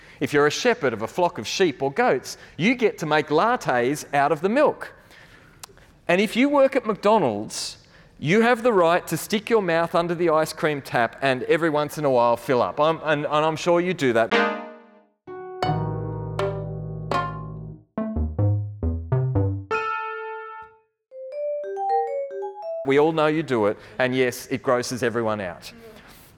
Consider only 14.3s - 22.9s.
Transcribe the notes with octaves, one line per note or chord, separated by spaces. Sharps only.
G#3 A#3 D4 D#4
F#4
A1 D#3 F#5
G3
C#4 F4
A3
D#2
G#2
E2
C3
G2
A4 E6 F6 D#7
C5
D5
G4
G5
A#4
C#5
G4
G#5
E5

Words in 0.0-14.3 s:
If you're a shepherd of a flock of sheep or goats, you get to make lattes out of the milk. And if you work at McDonald's, You have the right to stick your mouth under the ice cream tap and every once in a while fill up. I'm, and, and I'm sure you do that.